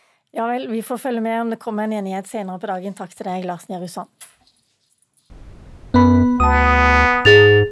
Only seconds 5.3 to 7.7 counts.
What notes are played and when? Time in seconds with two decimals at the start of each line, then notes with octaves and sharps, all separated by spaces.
5.94 F#2 B3 B5
6.40 D2 B3 A5 D#6
7.25 G#2 G#4 A6 F7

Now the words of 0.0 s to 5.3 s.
Ja vel, vi får følge med om det kommer en enighet senere på dagen. Takk til deg, Lars Nehru Sand.